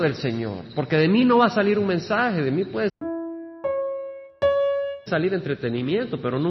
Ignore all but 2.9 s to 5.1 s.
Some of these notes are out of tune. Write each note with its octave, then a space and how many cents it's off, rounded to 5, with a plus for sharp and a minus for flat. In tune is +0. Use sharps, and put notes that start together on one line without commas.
E4 +10
C#5 -30
C#5 +15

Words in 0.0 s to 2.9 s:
del Señor, porque de mí no va a salir un mensaje, de mí puede